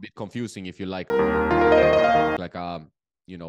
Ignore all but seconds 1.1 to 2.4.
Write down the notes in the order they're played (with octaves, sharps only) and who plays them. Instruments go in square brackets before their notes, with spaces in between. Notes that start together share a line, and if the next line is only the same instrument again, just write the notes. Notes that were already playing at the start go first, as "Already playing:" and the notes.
Already playing: [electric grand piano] C2 A#4
D#2
D#2
D#3 F4
A#4
D#2
D#5
C5
D#3 D#5
D#5
D#2
F5
D#3